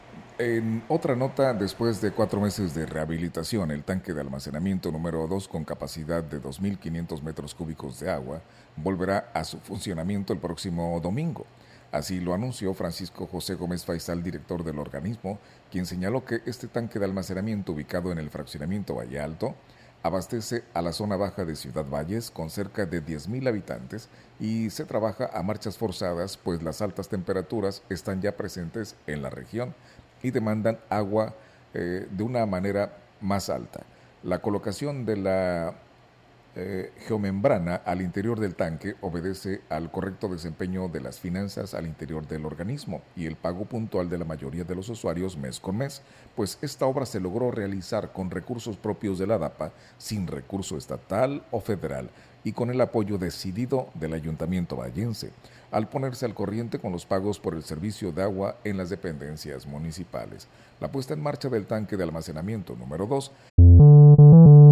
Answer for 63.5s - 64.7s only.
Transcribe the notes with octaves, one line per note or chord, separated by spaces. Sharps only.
F2
D3
D3
E3
D3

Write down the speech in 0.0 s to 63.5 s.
En otra nota, después de cuatro meses de rehabilitación, el tanque de almacenamiento número 2 con capacidad de 2.500 metros cúbicos de agua volverá a su funcionamiento el próximo domingo. Así lo anunció Francisco José Gómez Faisal, director del organismo, quien señaló que este tanque de almacenamiento ubicado en el fraccionamiento Valle Alto abastece a la zona baja de Ciudad Valles con cerca de 10.000 habitantes y se trabaja a marchas forzadas pues las altas temperaturas están ya presentes en la región y demandan agua eh, de una manera más alta. La colocación de la eh, geomembrana al interior del tanque obedece al correcto desempeño de las finanzas al interior del organismo y el pago puntual de la mayoría de los usuarios mes con mes, pues esta obra se logró realizar con recursos propios de la DAPA, sin recurso estatal o federal, y con el apoyo decidido del Ayuntamiento Vallense, al ponerse al corriente con los pagos por el servicio de agua en las dependencias municipales. La puesta en marcha del tanque de almacenamiento número 2